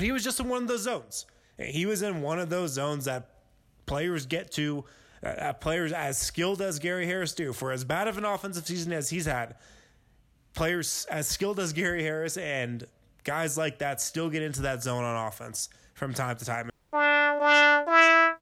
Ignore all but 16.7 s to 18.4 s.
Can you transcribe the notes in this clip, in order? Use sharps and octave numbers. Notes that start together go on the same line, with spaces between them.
D4
D4
E4